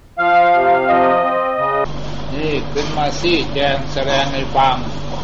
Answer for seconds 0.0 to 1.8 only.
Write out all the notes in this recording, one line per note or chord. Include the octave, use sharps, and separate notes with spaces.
F3 F5
C3
F3 D#5
C4
C#3